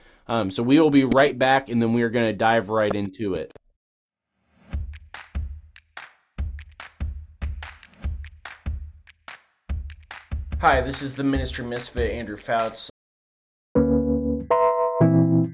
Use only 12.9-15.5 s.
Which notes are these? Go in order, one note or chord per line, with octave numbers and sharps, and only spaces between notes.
D2 A#3 C#4 B4
B4 E5 A#5 C6
A#2 E3 C4 E4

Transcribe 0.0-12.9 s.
Um, so we will be right back, and then we are going to dive right into it. Hi, this is the Ministry Misfit Andrew Fouts.